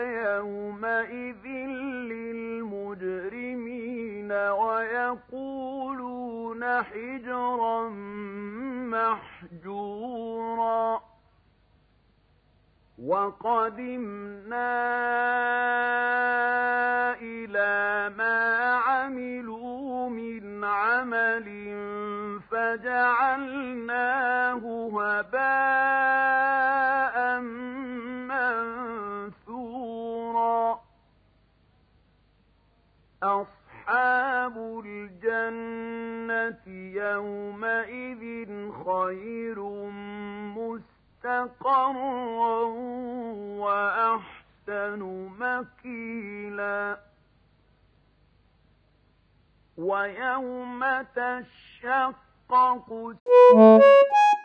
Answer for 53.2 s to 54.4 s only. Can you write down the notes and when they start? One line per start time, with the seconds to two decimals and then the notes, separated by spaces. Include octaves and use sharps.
53.29 B4
53.52 A3
53.78 C#5
54.13 G#5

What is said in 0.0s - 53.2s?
يومئذ للمجرمين ويقولون حجرا محجورا وقدمنا إلى ما عملوا من عمل فجعلناه هباء منثورا. أصحاب الجنة يومئذ خير مستقيم مستقرا وأحسن مكيلا. ويوم تشقق